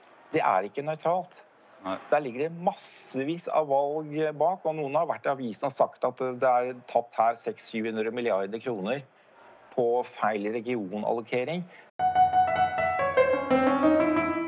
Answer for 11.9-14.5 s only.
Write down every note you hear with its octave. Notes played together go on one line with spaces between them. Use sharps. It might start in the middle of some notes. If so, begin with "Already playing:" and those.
F#5
F#5
F#5
E5
F#5
E5
C#5
C5
C#4
C4
C#4
D#4
E4
E4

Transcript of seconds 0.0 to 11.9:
det er ikke nøytralt. Nei. Der ligger det massevis av valg bak, og noen har vært i avisen og sagt at det er tapt her 600-700 milliarder kroner på feil regionallokering.